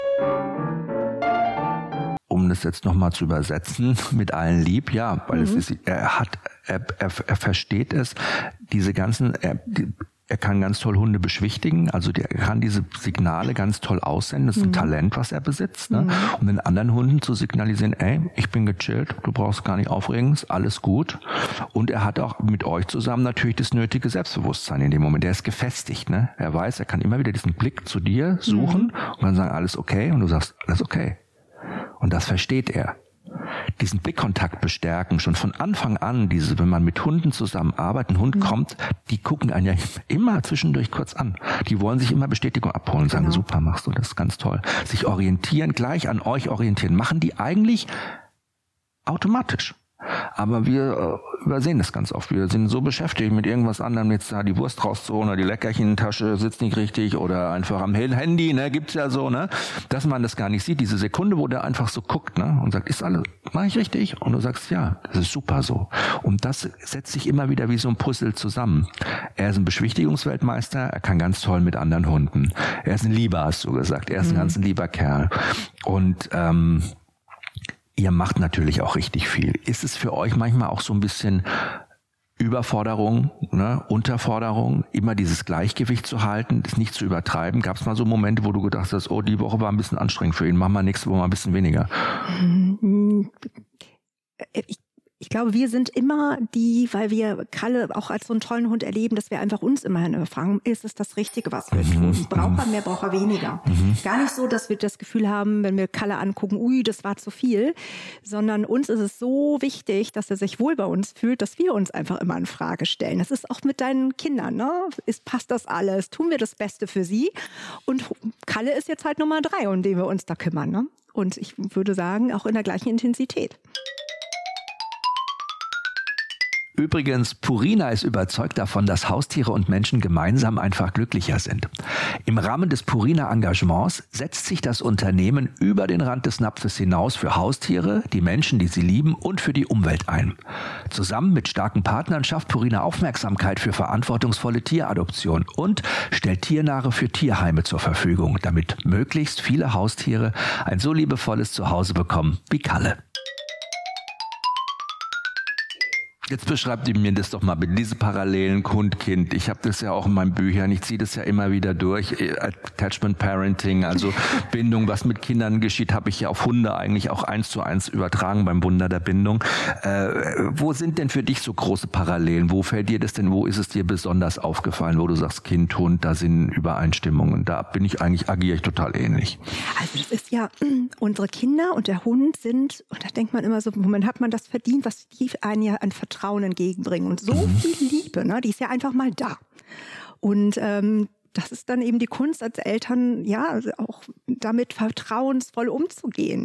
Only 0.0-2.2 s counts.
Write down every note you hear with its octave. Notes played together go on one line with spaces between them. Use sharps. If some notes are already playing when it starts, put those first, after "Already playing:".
Already playing: C#5
C#3 G3 D4
E3 A#3 D4
A#2 A3 C#4
A#2 A3 D4 F5
F5
G5
E3 A#3 D4 A5
C#3 E3 A3 G5